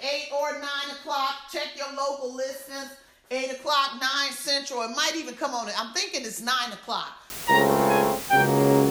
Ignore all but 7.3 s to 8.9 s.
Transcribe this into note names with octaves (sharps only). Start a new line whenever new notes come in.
C#2 C#3 F#3 A3 C4 A#5
G#5
C#2 C#3 F#3 A#3 G5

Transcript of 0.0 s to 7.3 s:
eight or nine o'clock. Check your local listings. Eight o'clock, nine central. It might even come on. I'm thinking it's nine o'clock.